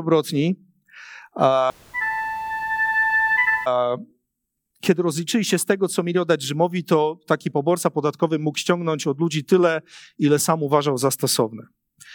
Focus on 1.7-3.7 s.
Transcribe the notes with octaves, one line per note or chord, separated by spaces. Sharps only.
B5
A5
B5
A5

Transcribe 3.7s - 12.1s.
Kiedy rozliczyli się z tego, co mieli oddać Rzymowi, to taki poborca podatkowy mógł ściągnąć od ludzi tyle, ile sam uważał za stosowne.